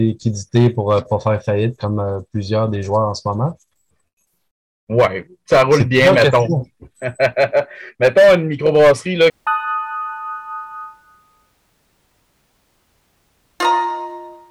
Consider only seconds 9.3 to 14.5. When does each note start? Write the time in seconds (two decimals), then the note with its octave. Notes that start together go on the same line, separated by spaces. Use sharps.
9.47 A5 D#6 F#6
13.60 F4 D#5 A#5